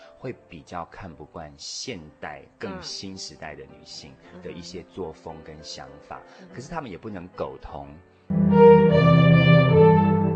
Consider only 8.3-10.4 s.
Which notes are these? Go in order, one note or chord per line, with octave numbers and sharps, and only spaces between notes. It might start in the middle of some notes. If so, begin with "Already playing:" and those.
Already playing: F2 E3 G3
A#4
E2 C3 E3 D5
D5
G2 E3 G3 A4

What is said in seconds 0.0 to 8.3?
会比较看不惯现代更新时代的女性的一些作风跟想法，可是她们也不能苟同。